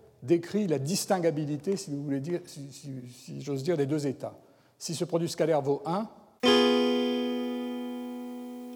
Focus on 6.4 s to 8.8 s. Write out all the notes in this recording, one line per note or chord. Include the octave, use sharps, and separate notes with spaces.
B3 F4 G#4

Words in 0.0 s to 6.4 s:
décrit la distinguabilité, si vous voulez dire, si, j'ose dire, des deux états. Si ce produit scalaire vaut 1,